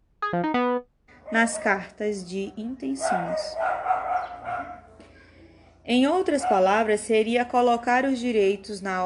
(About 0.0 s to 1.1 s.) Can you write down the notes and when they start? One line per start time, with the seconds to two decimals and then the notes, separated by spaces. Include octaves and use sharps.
0.22 G#4
0.33 F3
0.44 D#4
0.54 B3